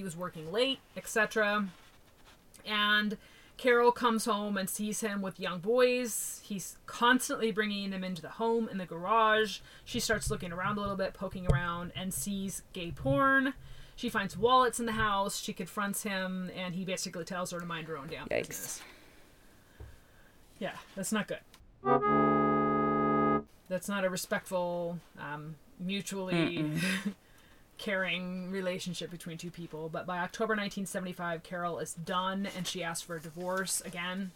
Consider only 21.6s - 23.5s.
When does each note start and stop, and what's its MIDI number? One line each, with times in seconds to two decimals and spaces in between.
21.85 21.95 49
21.85 21.95 59
21.85 21.95 67
22.01 23.36 38
22.01 23.36 68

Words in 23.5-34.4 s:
That's not a respectful, um, mutually caring relationship between two people. But by October 1975, Carol is done and she asks for a divorce again.